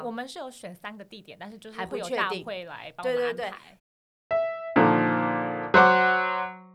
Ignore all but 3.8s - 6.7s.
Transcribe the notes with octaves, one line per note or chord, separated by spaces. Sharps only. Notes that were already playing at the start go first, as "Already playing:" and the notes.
E5
A#2 D3 D#3 F3
F#3 C5 F#5 D6